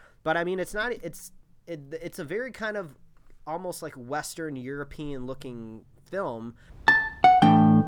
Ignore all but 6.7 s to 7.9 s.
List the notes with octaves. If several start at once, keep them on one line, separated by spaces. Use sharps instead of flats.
A5
F#5
A2 E3 A3 D4 G5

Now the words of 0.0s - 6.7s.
But I mean, it's not. It's it, it's a very kind of almost like Western European looking film.